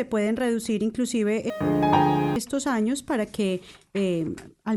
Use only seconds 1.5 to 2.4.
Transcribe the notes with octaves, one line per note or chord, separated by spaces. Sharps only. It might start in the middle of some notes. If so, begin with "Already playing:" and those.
Already playing: D#5
D2 D3 F3 G#3
G#5
D2 D3 F3 G#3 G5 A#5